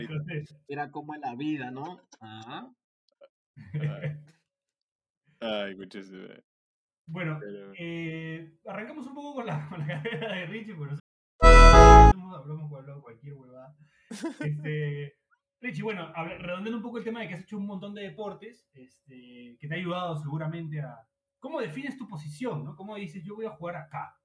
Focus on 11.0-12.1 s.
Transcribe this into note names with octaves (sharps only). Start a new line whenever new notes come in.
E1 B4 E5
A1 G#4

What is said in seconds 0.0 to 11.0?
sí. Mira cómo es la vida, ¿no? Ah, Ay, Ay, escuché ese- Bueno, pero- eh, arrancamos un poco con la, con la carrera de Richie, porque nos